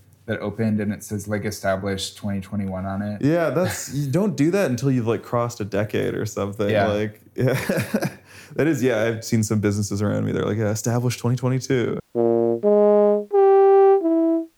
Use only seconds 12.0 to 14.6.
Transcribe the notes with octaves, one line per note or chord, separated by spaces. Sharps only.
A#2
G#3
G4
E4